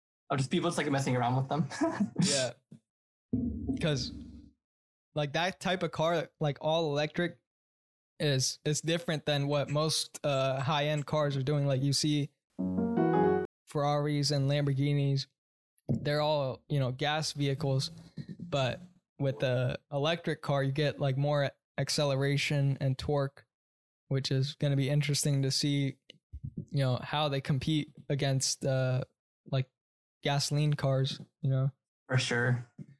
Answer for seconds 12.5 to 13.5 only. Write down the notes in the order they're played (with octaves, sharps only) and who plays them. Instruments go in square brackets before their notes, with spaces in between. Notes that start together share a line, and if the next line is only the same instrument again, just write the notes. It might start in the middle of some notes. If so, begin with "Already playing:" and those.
[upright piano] F#2
A#3
[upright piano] E3 [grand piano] F#4
[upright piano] F#2 [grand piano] G#4
[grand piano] F#4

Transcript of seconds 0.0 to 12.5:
Of just people just like messing around with them. yeah because like that type of car like all electric is is different than what most uh high end cars are doing like you see